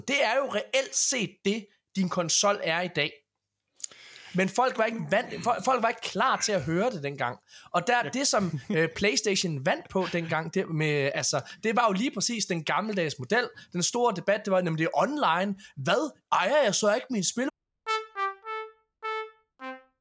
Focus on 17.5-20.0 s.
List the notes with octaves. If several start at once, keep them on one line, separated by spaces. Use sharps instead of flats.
A4
G4
A4
A4
C4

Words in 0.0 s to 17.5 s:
Det er jo reelt set det, din konsol er i dag. Men folk var ikke vant, folk var ikke klar til at høre det dengang. Og der det som uh, PlayStation vandt på dengang, det med altså, det var jo lige præcis den gammeldags model. Den store debat, det var nemlig online. Hvad ejer jeg så ikke min spil?